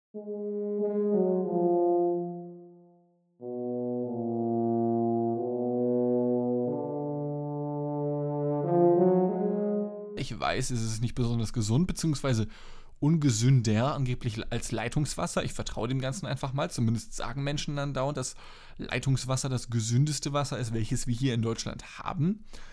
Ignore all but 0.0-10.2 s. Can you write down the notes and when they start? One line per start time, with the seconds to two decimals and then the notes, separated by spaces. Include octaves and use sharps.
0.15 G#3
0.81 G#3
1.13 F#3
1.45 F3
3.41 B2
4.06 A#2
5.36 B2
6.67 D3
8.63 F3
8.96 F#3
9.28 G#3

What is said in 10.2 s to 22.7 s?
Ich weiß, es ist nicht besonders gesund, beziehungsweise ungesünder angeblich als Leitungswasser. Ich vertraue dem Ganzen einfach mal. Zumindest sagen Menschen dann dauernd, dass Leitungswasser das gesündeste Wasser ist, welches wir hier in Deutschland haben.